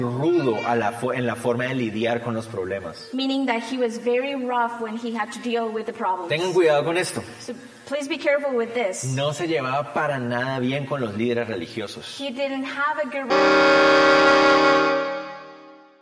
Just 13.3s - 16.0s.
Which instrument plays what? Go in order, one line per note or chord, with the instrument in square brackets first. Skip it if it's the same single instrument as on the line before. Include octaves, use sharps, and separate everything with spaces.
[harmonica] D#3 G3 C#4